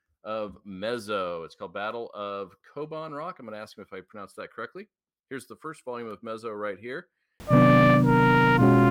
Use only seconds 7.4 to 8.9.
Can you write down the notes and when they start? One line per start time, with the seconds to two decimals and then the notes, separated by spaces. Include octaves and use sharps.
7.50 C3 D#3 F#3 B3 D4 D5
8.05 A#4
8.59 B2 G#3 C#4 F4 F#4